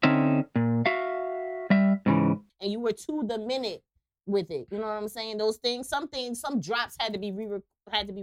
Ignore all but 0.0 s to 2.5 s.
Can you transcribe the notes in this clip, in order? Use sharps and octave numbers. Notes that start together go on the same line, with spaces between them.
D3 C4 C#4 D#4 E5
A#2
F#4 E5 F5
G3 E5
G#2 C#3 E3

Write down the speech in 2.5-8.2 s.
And you were to the minute with it. You know what I'm saying? Those things, some things, some drops had to be re had to be